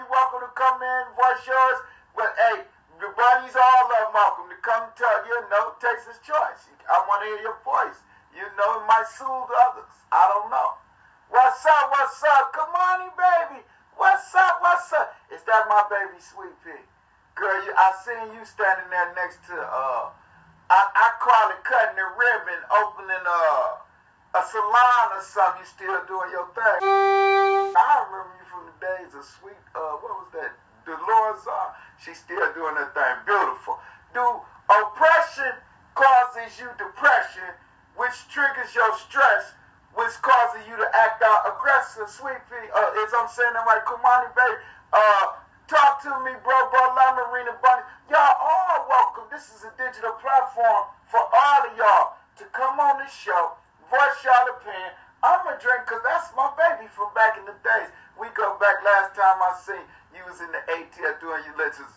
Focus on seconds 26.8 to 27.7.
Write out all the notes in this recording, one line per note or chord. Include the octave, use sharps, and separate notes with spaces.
G4